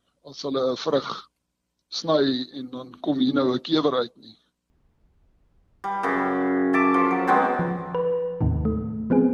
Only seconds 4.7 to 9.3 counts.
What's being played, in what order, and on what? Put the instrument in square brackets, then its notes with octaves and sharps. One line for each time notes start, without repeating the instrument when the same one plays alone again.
[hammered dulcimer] G3
F#2 C#3
E5 A5 D6
F3
F#3
F#3 G#3 B3 C4
[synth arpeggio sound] F3
B4
D#2 A2 C3 D#3
A3
F3 B3 C4 G#4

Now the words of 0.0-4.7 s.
as hulle 'n vrug sny en dan kom hier nou 'n kewer uit nie.